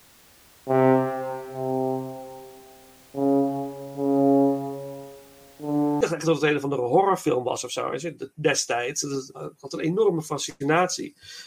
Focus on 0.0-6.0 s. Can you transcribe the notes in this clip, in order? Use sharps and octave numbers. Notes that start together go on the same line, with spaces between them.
C3
C3
C#3
C#3
D3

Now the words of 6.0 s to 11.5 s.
dacht echt dat het een of andere horrorfilm was of zo. Destijds. Dat had een enorme fascinatie.